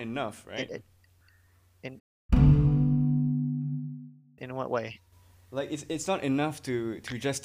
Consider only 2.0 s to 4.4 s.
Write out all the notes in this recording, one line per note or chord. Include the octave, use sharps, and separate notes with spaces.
D3 B3